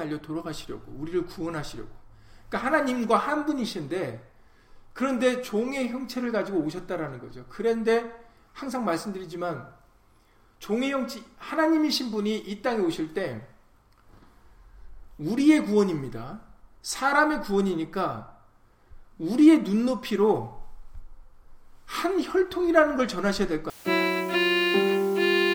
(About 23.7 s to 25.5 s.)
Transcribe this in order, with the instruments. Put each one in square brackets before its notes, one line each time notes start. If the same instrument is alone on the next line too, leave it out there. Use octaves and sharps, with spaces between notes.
[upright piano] F#3 [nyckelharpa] E4
[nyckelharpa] F4
[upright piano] G3
[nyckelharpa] F4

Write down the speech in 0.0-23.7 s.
달려 돌아가시려고, 우리를 구원하시려고. 그러니까 하나님과 한 분이신데, 그런데 종의 형체를 가지고 오셨다라는 거죠. 그런데 항상 말씀드리지만, 종의 형체, 하나님이신 분이 이 땅에 오실 때, 우리의 구원입니다. 사람의 구원이니까, 우리의 눈높이로 한 혈통이라는 걸 전하셔야 될거